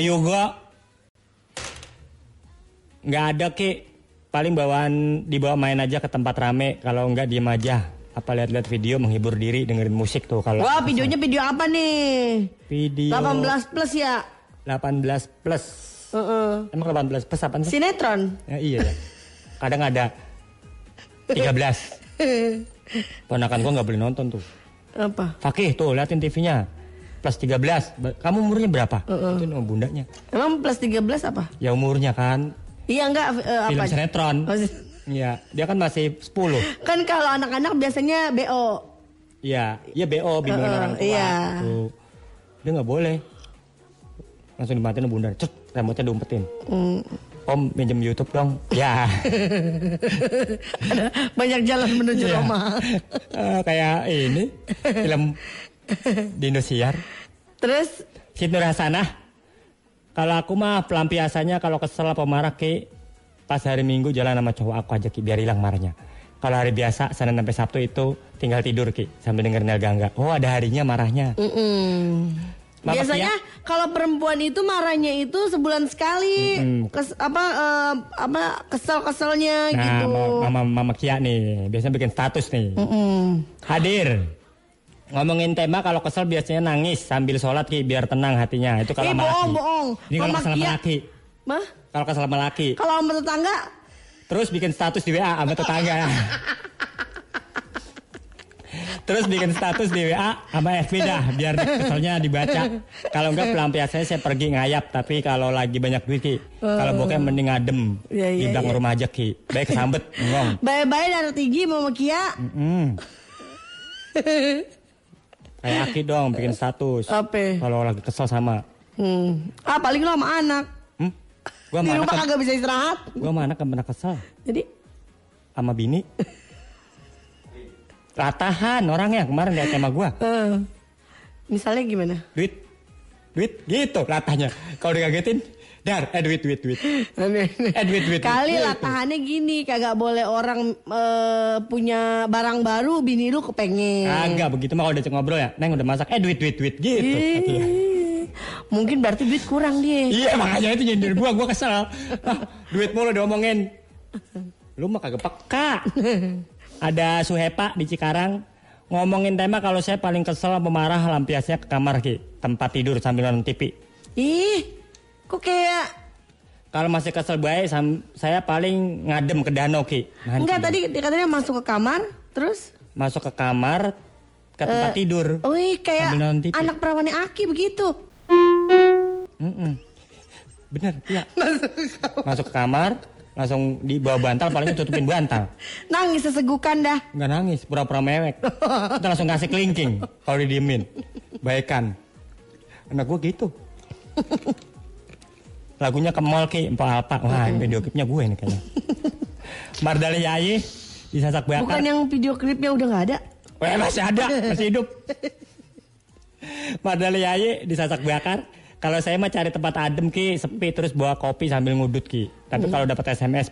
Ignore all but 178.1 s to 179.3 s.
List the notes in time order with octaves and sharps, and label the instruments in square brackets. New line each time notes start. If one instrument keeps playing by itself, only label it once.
[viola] F4
F#4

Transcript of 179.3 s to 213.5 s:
Mm-mm. Bener, iya. Masuk ke kamar, langsung di bawah bantal, paling tutupin bantal. Nangis sesegukan dah. Nggak nangis, pura-pura mewek. Kita langsung ngasih kelingking kalau didiemin. Baikan. Anak gue gitu. Lagunya ke mall ki, Empo Alpa. Wah, video klipnya gue nih kayaknya. Mardali Yayi disasak bakar. Bukan yang video klipnya udah nggak ada. Weh, masih ada, masih hidup. Mardali Yayi disasak bakar. Kalau saya mah cari tempat adem ki, sepi terus bawa kopi sambil ngudut ki. Tapi kalau dapat SMS